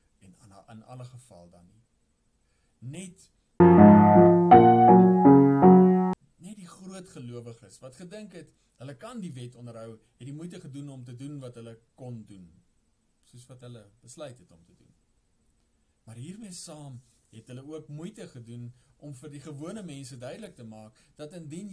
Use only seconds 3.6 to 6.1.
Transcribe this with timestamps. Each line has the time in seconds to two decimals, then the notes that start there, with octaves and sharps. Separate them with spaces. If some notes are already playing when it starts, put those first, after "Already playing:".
Already playing: F#2 F3
3.78 G#2
4.15 F3
4.51 A#2 F#5
4.88 F#3 G#5
5.25 C#3
5.62 F#3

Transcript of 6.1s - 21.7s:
net die groot gelowiges wat gedink het hulle kan die wet onderhou, het die moeite gedoen om te doen wat hulle kon doen, soos wat hulle besluit het om te doen. Maar hiermee saam het hulle ook moeite gedoen om vir die gewone mense duidelik te maak dat indien